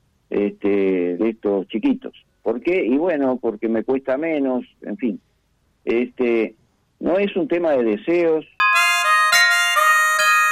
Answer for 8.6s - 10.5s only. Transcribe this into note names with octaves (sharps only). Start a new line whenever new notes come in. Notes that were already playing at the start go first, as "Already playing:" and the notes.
Already playing: C6 D#6 G#6 D#7
F5
D#5
F5 F6 A#6 C#7
F5
D#5
D#5 F6 G#6 D#7 G7